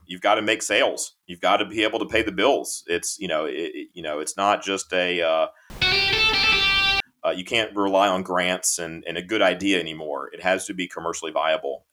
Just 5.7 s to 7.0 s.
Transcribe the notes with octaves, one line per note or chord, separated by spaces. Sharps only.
F#4
G4
A4
G4
A4
G4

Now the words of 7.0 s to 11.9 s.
uh, you can't rely on grants and, and a good idea anymore. It has to be commercially viable.